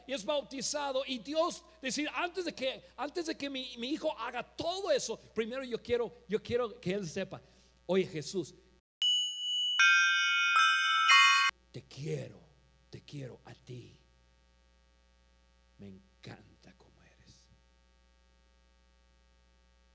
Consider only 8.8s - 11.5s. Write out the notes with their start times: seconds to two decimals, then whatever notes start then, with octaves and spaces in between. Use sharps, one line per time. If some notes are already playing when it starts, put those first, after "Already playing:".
9.02 F#7
9.79 F6 G6 C#7 D#7
10.56 E6 G6
11.08 C#6 E6 A#6 C7 D#7 F#7